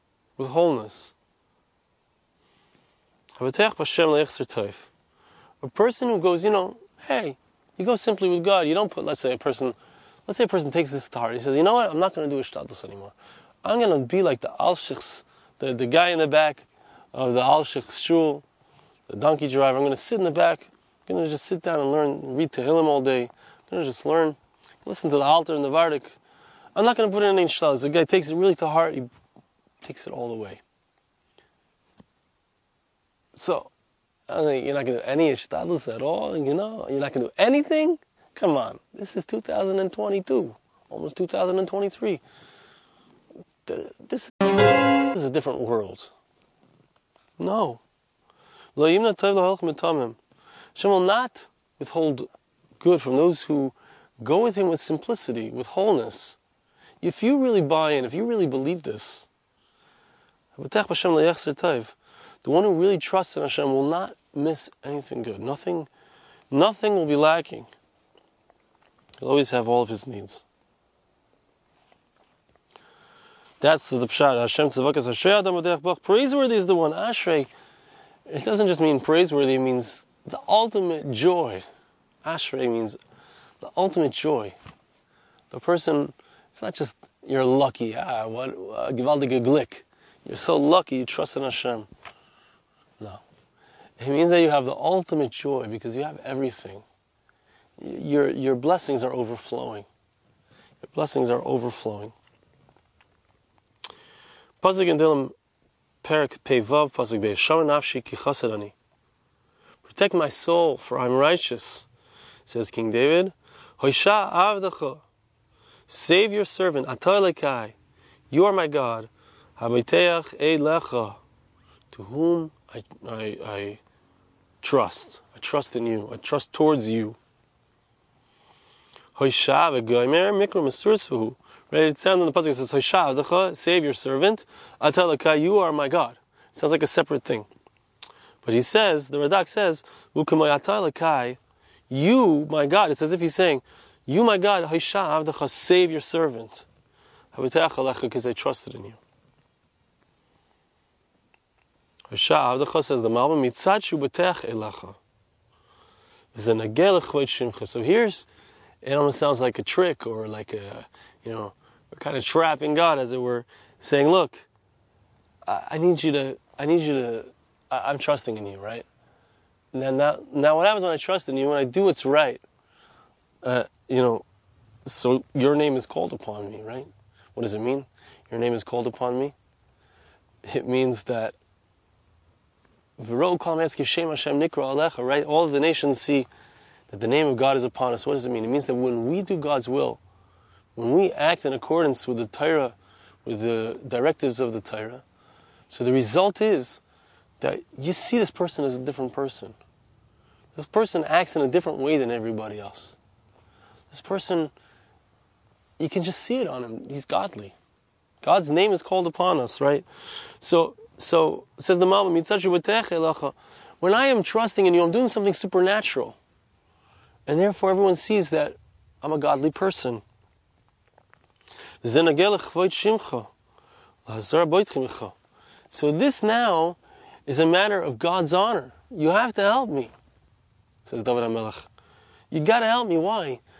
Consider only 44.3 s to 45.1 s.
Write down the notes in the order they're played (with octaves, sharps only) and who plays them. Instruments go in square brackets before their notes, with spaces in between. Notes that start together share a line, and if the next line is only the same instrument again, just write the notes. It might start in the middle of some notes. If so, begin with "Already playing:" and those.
[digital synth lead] G3 [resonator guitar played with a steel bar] C#4
[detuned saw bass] A2 [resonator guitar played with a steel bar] G#4 B4 C5 [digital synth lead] F5
[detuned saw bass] C#4